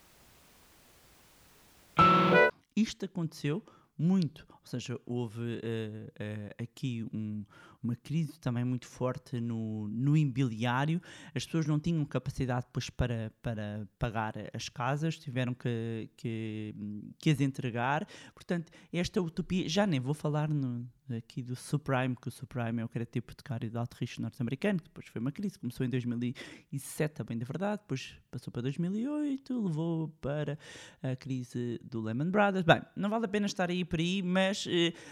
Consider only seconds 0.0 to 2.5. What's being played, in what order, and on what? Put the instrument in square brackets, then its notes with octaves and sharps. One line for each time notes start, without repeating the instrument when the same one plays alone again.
[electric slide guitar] E3 F#3 [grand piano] E6
[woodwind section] D2 B4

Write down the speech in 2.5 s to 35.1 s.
Isto aconteceu muito. Ou seja, houve uh, uh, aqui um, uma crise também muito forte no, no imobiliário. As pessoas não tinham capacidade depois para, para pagar as casas, tiveram que, que, que as entregar. Portanto, esta utopia, já nem vou falar no, aqui do subprime, que o subprime é o crédito hipotecário de alto risco norte-americano, que depois foi uma crise, começou em 2007, também da verdade, depois passou para 2008, levou para a crise do Lehman Brothers. Bem, não vale a pena estar aí por aí, mas eh,